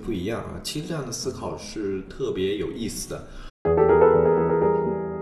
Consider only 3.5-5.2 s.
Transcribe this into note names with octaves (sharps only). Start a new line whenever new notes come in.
E2 G#4
G4 A4
E3 G#4 A#4
A4 B4
E2 G#4
G#4 A#4
E3 G#4
G#4 A#4
G3 G#4 A#4
G3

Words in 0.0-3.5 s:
不一样啊，其实这样的思考是特别有意思的，